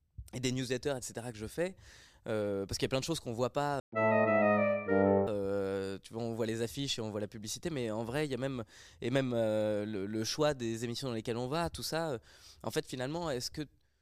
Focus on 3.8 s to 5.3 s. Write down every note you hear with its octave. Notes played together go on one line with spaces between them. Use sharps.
A2 E5
D#5
G#2 E5
D#5
D5
G2 A#4
A4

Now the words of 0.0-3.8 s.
et des newsletters, etc. que je fais. Euh, parce qu'il y a plein de choses qu'on voit pas.